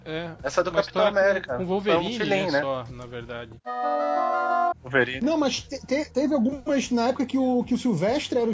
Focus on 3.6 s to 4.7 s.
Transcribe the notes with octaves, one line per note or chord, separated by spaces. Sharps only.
B3 D#5
D4
B3 E5
F4
B3 F5
F4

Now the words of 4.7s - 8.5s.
Wolverine. Não, mas te- te- teve algumas na época que o, que o Silvestre era o